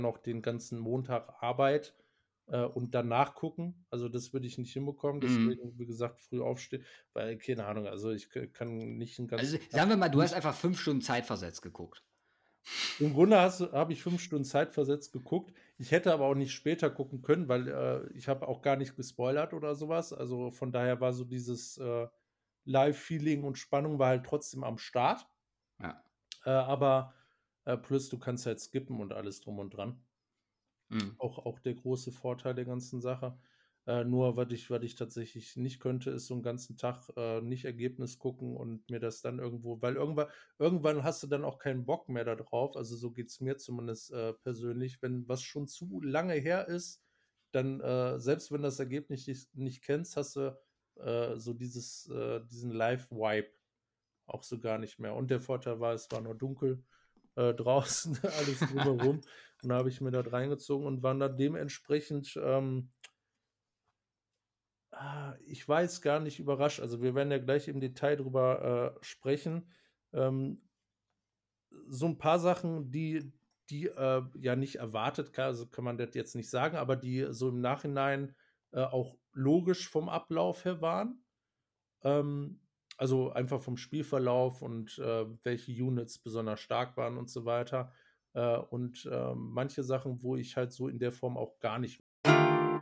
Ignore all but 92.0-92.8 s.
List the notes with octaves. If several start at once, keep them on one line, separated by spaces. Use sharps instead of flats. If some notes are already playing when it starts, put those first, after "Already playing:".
D3 D#3 F#3 A3 F4 G4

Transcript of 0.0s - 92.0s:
noch den ganzen Montag Arbeit äh, und danach gucken. Also das würde ich nicht hinbekommen. Mhm. Deswegen, wie gesagt, früh aufstehen. Weil, keine Ahnung, also ich kann nicht einen ganzen Also sagen wir mal, du hast einfach fünf Stunden zeitversetzt geguckt. Im Grunde habe ich fünf Stunden Zeit versetzt geguckt. Ich hätte aber auch nicht später gucken können, weil äh, ich habe auch gar nicht gespoilert oder sowas. Also von daher war so dieses äh, Live-Feeling und Spannung war halt trotzdem am Start. Ja. Äh, aber äh, plus du kannst halt skippen und alles drum und dran. Mhm. Auch, auch der große Vorteil der ganzen Sache. Äh, nur, was ich, was ich tatsächlich nicht könnte, ist so einen ganzen Tag äh, nicht Ergebnis gucken und mir das dann irgendwo, weil irgendwann, irgendwann hast du dann auch keinen Bock mehr darauf. Also so geht es mir zumindest äh, persönlich. Wenn was schon zu lange her ist, dann, äh, selbst wenn das Ergebnis nicht, nicht kennst, hast du äh, so dieses, äh, diesen Live-Vibe auch so gar nicht mehr. Und der Vorteil war, es war nur dunkel äh, draußen, alles drumherum. und da habe ich mir da reingezogen und war dann dementsprechend, ähm, ah, ich weiß gar nicht überrascht. Also wir werden ja gleich im Detail drüber äh, sprechen. Ähm, so ein paar Sachen, die, die äh, ja nicht erwartet, kann, also kann man das jetzt nicht sagen, aber die so im Nachhinein äh, auch logisch vom Ablauf her waren. Ähm, also einfach vom Spielverlauf und äh, welche Units besonders stark waren und so weiter. Äh, und äh, manche Sachen, wo ich halt so in der Form auch gar nicht